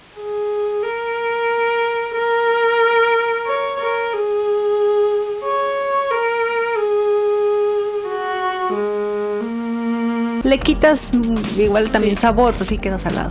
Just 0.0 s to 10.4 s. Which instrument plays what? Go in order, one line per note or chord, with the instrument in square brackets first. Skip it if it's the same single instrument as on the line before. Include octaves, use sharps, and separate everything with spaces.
[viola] G#4
A#4
A#4
C#5
A#4
G#4
C#5
A#4
G#4
F#4
G#3
A#3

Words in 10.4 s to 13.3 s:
Le quitas mm, igual también sabor, pues sí queda salado.